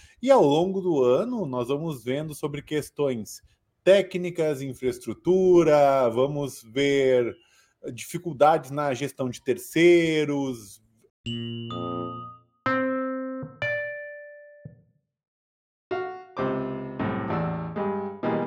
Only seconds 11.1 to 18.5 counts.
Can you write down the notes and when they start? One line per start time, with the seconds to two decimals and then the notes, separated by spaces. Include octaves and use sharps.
11.26 A#2 F7 F#7
11.70 F2 D#6
12.66 C4
13.62 D5
15.91 F#4 F5
16.37 C#2 C3 C5 D6
16.99 C2 F#2 A2
17.29 A1 E2 D5 F#5 E6
17.76 G2 G3 G#3
18.23 B2 E3 G3 G#3 A#3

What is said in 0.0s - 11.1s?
E ao longo do ano nós vamos vendo sobre questões técnicas, infraestrutura, vamos ver dificuldades na gestão de terceiros,